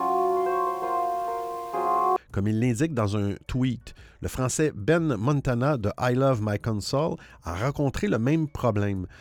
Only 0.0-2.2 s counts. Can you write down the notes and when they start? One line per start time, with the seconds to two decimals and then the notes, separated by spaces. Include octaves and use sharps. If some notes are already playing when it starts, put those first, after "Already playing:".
Already playing: F#3 C#4 F4 C#6
0.36 C6
0.46 C5
0.51 C#5
0.67 C5
0.82 A#3 F4 C5
1.28 A#4
1.73 F#3 C4 F4 G#4
1.84 F4
1.96 F#4